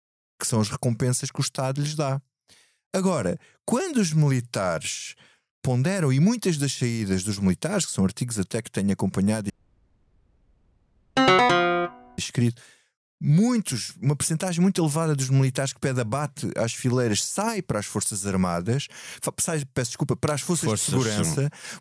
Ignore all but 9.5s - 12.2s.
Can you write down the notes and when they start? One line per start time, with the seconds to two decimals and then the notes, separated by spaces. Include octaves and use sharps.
11.17 C4
11.28 F#3
11.39 B3
11.49 F3